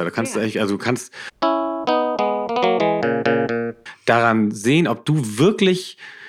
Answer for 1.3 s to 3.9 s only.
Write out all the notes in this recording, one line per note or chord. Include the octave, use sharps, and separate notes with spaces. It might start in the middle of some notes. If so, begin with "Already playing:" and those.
C#4 E4
B3 D#4
G#3 B3
A#3
B3
F#3 A#3
E3 G#3
A#2 C#3
A#2 C#3
A#2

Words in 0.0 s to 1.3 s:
Da kannst ja. du also du kannst